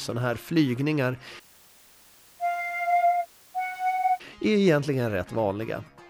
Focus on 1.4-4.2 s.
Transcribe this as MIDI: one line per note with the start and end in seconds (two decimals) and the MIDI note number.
2.40 3.19 77
3.56 4.13 78